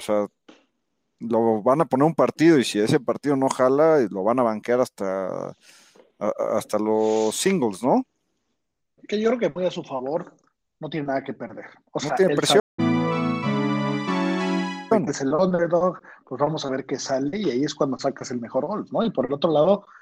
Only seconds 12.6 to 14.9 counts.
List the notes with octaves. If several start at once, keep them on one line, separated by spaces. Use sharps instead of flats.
A2 E3 B3 B5 D6
C#6 E6
C#3 G#3 D4 B5 D6
F#3 C#4 E4 A5 C#6
G#5 B5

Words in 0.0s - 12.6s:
sea lo van a poner un partido y si ese partido no jala lo van a banquear hasta hasta los singles ¿no? que yo creo que muy a su favor, no tiene nada que perder. O sea, tiene él presión.